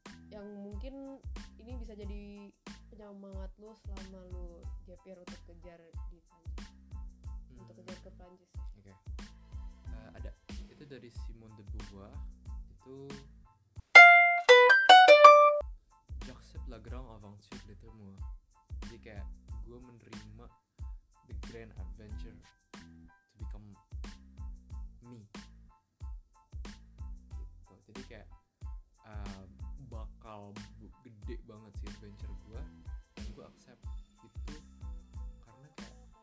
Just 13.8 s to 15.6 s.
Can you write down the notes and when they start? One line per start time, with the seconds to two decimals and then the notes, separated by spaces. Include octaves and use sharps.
13.95 F5
14.49 B4
14.70 G6
14.89 F#5
15.08 D5
15.24 D6